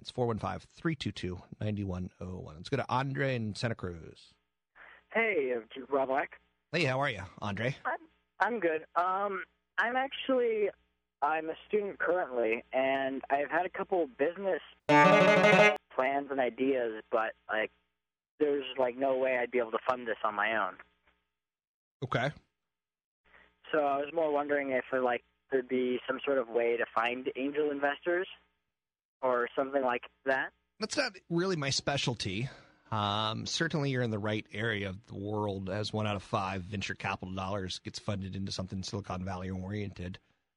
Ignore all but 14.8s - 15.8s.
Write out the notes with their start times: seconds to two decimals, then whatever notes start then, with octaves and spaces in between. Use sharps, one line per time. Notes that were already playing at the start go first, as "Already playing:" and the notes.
14.89 D3
15.04 F#3
15.12 G#3
15.20 F#3
15.27 G#3
15.36 F#3
15.43 G#3
15.52 F#3
15.59 G#3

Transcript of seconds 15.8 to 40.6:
plans and ideas, but like there's like no way I'd be able to fund this on my own. Okay. So I was more wondering if uh, like there'd be some sort of way to find angel investors or something like that. That's not really my specialty. Um, certainly, you're in the right area of the world, as one out of five venture capital dollars gets funded into something Silicon Valley oriented.